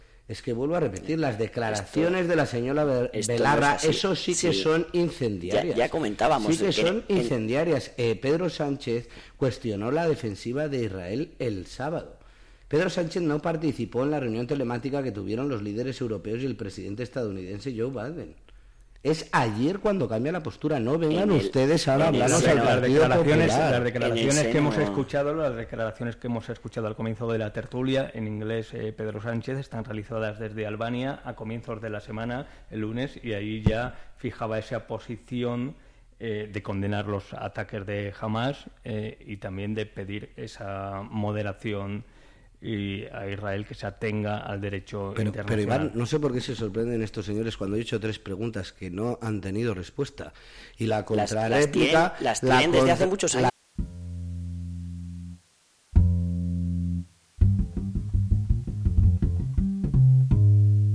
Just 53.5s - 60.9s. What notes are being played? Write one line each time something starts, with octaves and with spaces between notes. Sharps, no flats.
F2
F2
G2
F2
G2
G#2
G2
G#2
A#2
G#2
F2
G2
F2
F2
C3
G3
D3
C3
G#2